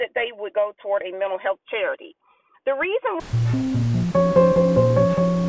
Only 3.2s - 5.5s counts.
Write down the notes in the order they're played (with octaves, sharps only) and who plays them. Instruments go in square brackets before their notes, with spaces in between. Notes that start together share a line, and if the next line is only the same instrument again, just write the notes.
[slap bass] A#2
C4
A#2
F3
[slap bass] F3 [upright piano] C#5
[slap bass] F3 [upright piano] C5
[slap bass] F3 [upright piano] C5
[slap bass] A#2 [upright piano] C5
[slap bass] F3 [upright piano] C#5
[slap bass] F3 [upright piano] C#5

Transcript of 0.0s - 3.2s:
that they would go toward a mental health charity. The reason